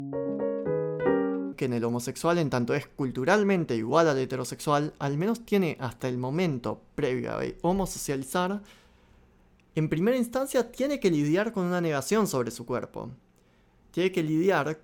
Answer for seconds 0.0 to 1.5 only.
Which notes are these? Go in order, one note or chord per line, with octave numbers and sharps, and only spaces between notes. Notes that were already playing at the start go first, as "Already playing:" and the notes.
Already playing: C#3
A#4 C#5
G#3 C#4
A#4 C#5
D#3 G#4 B4
B4
G3 C#4 G4 A#4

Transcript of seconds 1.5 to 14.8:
que en el homosexual, en tanto es culturalmente igual al heterosexual, al menos tiene hasta el momento previo a homosocializar, en primera instancia tiene que lidiar con una negación sobre su cuerpo. Tiene que lidiar